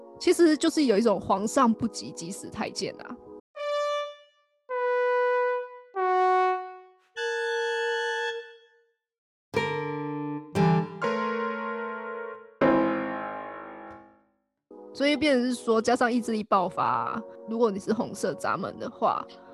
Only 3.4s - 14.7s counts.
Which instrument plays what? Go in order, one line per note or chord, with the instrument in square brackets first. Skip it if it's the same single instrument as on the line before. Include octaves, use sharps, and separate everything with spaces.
[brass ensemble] D5
[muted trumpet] B4
F#4
[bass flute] A#4 [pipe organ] A5 F#6 G#6
[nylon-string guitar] D3 A#4
[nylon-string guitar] D3 G3 [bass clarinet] E3
[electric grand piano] A3 A#4 B4 C#5 C6 F6
[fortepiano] G#1 E3 C4